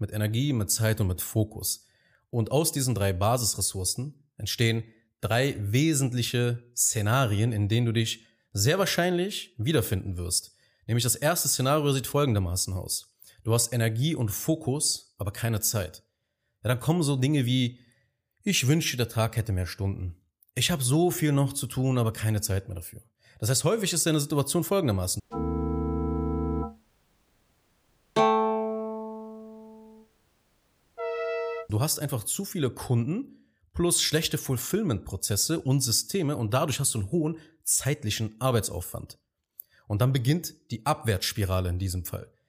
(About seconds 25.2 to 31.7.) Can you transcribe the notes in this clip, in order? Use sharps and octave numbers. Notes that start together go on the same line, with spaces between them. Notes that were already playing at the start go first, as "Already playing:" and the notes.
D2 D#3 A#3 C4 E4 A4
A3 G5
A#4 E5